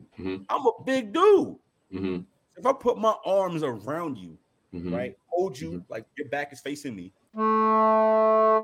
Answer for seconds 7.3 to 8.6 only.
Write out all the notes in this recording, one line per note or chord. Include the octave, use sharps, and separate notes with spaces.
A3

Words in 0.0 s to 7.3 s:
Mhm. I'm a big dude. Mhm, If I put my arms around you, mhm, right, hold you like your back is facing me,